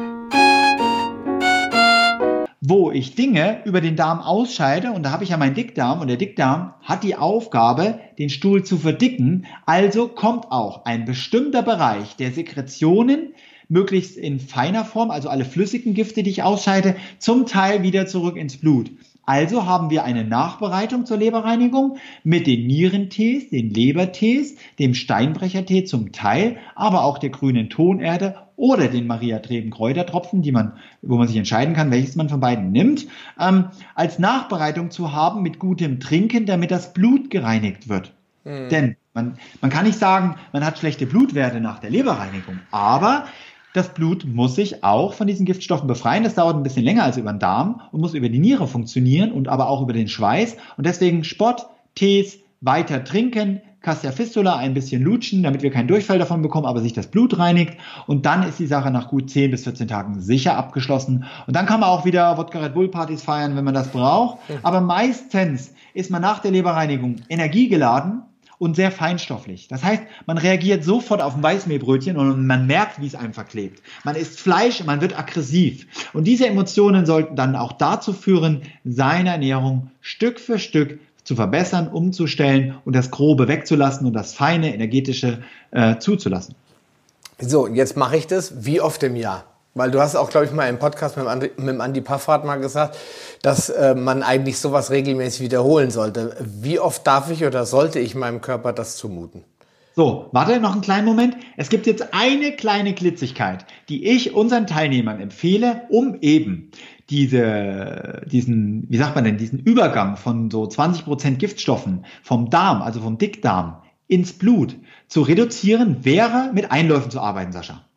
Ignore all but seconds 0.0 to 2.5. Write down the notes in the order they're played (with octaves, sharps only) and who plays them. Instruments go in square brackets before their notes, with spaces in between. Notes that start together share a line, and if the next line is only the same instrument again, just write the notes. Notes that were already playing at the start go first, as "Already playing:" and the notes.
Already playing: [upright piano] A#3
[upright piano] C#4 F#4 [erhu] G#5
[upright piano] A#3 [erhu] A#5
[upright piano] C#4 F#4
[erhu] F#5
[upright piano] A#3 [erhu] F5
[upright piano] D#4 F#4 B4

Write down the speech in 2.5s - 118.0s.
wo ich Dinge über den Darm ausscheide und da habe ich ja meinen Dickdarm und der Dickdarm hat die Aufgabe, den Stuhl zu verdicken. Also kommt auch ein bestimmter Bereich der Sekretionen möglichst in feiner Form, also alle flüssigen Gifte, die ich ausscheide, zum Teil wieder zurück ins Blut. Also haben wir eine Nachbereitung zur Leberreinigung mit den Nierentees, den Lebertees, dem Steinbrechertee zum Teil, aber auch der grünen Tonerde oder den Maria Treben Kräutertropfen, die man, wo man sich entscheiden kann, welches man von beiden nimmt, ähm, als Nachbereitung zu haben mit gutem Trinken, damit das Blut gereinigt wird. Mhm. Denn man, man kann nicht sagen, man hat schlechte Blutwerte nach der Leberreinigung, aber das Blut muss sich auch von diesen Giftstoffen befreien. Das dauert ein bisschen länger als über den Darm und muss über die Niere funktionieren und aber auch über den Schweiß. Und deswegen Sport, Tees, weiter trinken, Cassia Fistula ein bisschen lutschen, damit wir keinen Durchfall davon bekommen, aber sich das Blut reinigt. Und dann ist die Sache nach gut 10 bis 14 Tagen sicher abgeschlossen. Und dann kann man auch wieder Wodka Red Bull Partys feiern, wenn man das braucht. Aber meistens ist man nach der Leberreinigung energiegeladen und sehr feinstofflich. Das heißt, man reagiert sofort auf ein Weißmehlbrötchen und man merkt, wie es einem verklebt. Man isst Fleisch, und man wird aggressiv. Und diese Emotionen sollten dann auch dazu führen, seine Ernährung Stück für Stück zu verbessern, umzustellen und das Grobe wegzulassen und das Feine, Energetische äh, zuzulassen. So, jetzt mache ich das wie oft im Jahr? Weil du hast auch, glaube ich, mal im Podcast mit dem Andi, mit Andi Paffrat mal gesagt, dass äh, man eigentlich sowas regelmäßig wiederholen sollte. Wie oft darf ich oder sollte ich meinem Körper das zumuten? So, warte noch einen kleinen Moment. Es gibt jetzt eine kleine Klitzigkeit, die ich unseren Teilnehmern empfehle, um eben diese, diesen, wie sagt man denn, diesen Übergang von so 20 Prozent Giftstoffen vom Darm, also vom Dickdarm ins Blut zu reduzieren, wäre mit Einläufen zu arbeiten, Sascha.